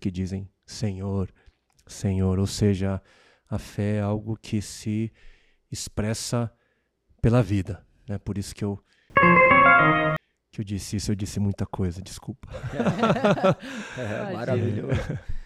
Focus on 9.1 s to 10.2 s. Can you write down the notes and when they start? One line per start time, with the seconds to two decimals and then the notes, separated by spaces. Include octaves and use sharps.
9.17 C#5
9.23 F3 C5
9.36 C5
9.51 C4 C#5
9.66 F5
9.79 D#3 D#5